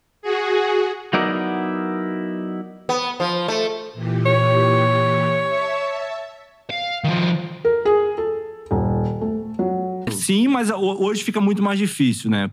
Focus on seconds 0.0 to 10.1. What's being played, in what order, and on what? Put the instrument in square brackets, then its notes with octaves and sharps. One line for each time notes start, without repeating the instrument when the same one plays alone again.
[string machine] F#4 G#4
[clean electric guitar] F#3 B3 D#4 E4 A#4 D5
[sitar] B3
F3
A3
[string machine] A#2 E3 G4
[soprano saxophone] C#5
[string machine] E5 A5
[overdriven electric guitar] F5
D#3 F3
[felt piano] A#4
G#4
A4
D#1
A3
F#3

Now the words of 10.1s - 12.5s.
é, sim, mas ho- hoje fica muito mais difícil, né?